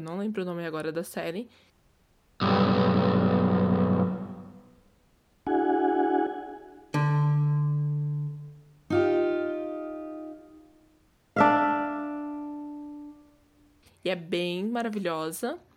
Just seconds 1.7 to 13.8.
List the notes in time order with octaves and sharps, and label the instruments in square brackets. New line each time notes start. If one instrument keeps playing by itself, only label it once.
[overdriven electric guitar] B1 G2
[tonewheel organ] D4 E4 F#4 G#4 F#5 G#5
[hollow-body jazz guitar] D3
[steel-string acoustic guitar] D#4 F4 G4
[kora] D4 E5 F5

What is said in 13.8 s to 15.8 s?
E é bem maravilhosa,